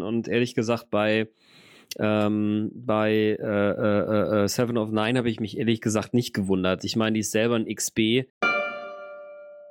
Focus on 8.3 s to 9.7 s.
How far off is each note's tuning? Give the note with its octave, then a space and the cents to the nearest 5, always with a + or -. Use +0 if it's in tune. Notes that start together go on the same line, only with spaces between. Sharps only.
D5 +0 F5 +0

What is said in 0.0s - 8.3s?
Und ehrlich gesagt, bei ähm, bei äh, äh, äh, Seven of Nine habe ich mich ehrlich gesagt nicht gewundert. Ich meine, die ist selber ein XB.